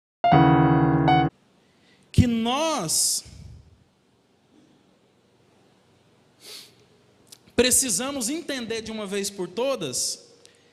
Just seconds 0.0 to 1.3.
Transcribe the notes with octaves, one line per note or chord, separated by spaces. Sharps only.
F5
D#2 C#3 E3 F#5
F#5